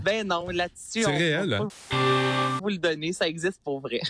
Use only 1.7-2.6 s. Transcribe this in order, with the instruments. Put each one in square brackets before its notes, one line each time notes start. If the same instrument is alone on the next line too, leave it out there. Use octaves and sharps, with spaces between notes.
[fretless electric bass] C3 [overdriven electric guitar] D4 C5 [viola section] G4 [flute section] D6